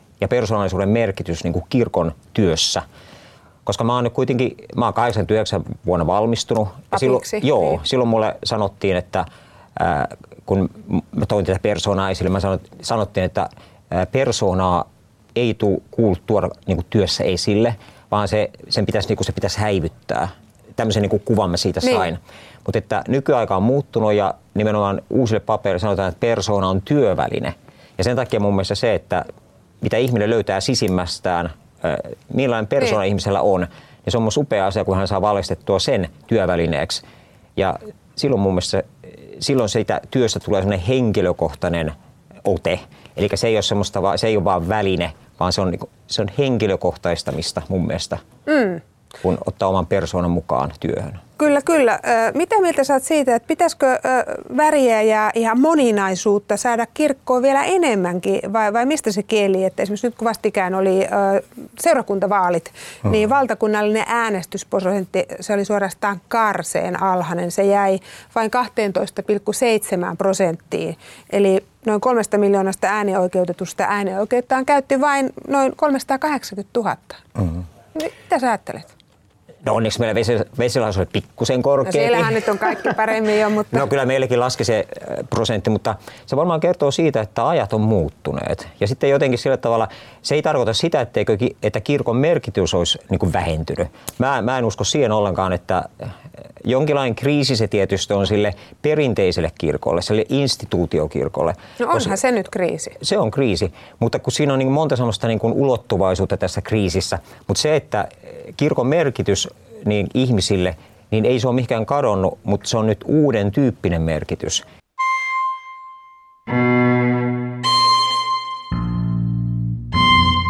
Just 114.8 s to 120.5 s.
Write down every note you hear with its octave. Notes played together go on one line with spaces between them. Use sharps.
C6
B2
C6
A#1
B1 F2 B3 C6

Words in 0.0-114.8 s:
ja persoonallisuuden merkitys niin kuin kirkon työssä. Koska mä oon nyt kuitenkin, mä oon 89 vuonna valmistunut. Ja silloin, joo, niin. silloin mulle sanottiin, että kun mä toin tätä persoonaa esille, mä sanottiin, että persoonaa ei tule kuultu tuoda niin kuin työssä esille, vaan se, sen pitäisi, niin kuin se pitäisi häivyttää. Tämmöisen niin kuin kuvan mä siitä sain. Niin. Mutta että nykyaika on muuttunut ja nimenomaan uusille paperille sanotaan, että persoona on työväline. Ja sen takia mun mielestä se, että mitä ihminen löytää sisimmästään, millainen persoona niin. ihmisellä on, ja se on myös upea asia, kun hän saa valistettua sen työvälineeksi. Ja silloin mun mielestä silloin siitä työstä tulee sellainen henkilökohtainen ote. Eli se ei ole, semmoista, se ei ole vaan väline, vaan se on, niinku, se on henkilökohtaistamista mun mielestä, mm. Kun ottaa oman persoonan mukaan työhön. Kyllä, kyllä. Mitä mieltä saat siitä, että pitäisikö väriä ja ihan moninaisuutta saada kirkkoon vielä enemmänkin, vai, vai mistä se kieli? Että esimerkiksi nyt kun vastikään oli seurakuntavaalit, hmm. niin valtakunnallinen äänestysprosentti, se oli suorastaan karseen alhainen. Se jäi vain 12,7 prosenttiin. Eli noin kolmesta miljoonasta äänioikeutetusta äänioikeuttaan käytti vain noin 380 000. Hmm. Mitä sä ajattelet? No onneksi meillä vesilahdessa oli pikkusen No korkeampi. siellähän nyt on kaikki paremmin jo, mutta... No kyllä meillekin laski se äh, prosentti, mutta se varmaan kertoo siitä, että ajat on muuttuneet. Ja sitten jotenkin sillä tavalla, se ei tarkoita sitä, etteikö, että kirkon merkitys olisi niin kuin vähentynyt. Mä, mä en usko siihen ollenkaan, että äh, jonkinlainen kriisi se tietysti on sille perinteiselle kirkolle, sille instituutiokirkolle. No onhan se nyt kriisi. Se on kriisi, mutta kun siinä on niin monta sellaista niin kuin ulottuvaisuutta tässä kriisissä, mutta se, että kirkon merkitys niin ihmisille, niin ei se ole mihinkään kadonnut, mutta se on nyt uuden tyyppinen merkitys.